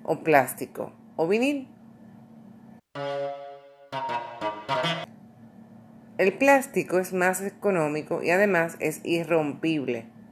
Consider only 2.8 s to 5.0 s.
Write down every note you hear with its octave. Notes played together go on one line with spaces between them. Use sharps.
C#3
C3
A#2
G#2
C3
B2
E3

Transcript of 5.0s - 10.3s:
El plástico es más económico y además es irrompible,